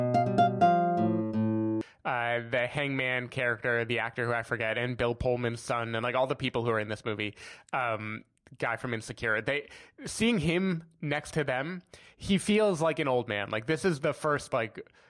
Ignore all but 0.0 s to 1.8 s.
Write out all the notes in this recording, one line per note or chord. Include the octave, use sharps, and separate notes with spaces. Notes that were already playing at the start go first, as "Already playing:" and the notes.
Already playing: B2
F5
G3
F5
F3 F5
A2
A2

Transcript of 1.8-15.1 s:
uh, the Hangman character, the actor who I forget, and Bill Pullman's son, and like all the people who are in this movie. Um, guy from Insecure. They seeing him next to them, he feels like an old man. Like this is the first like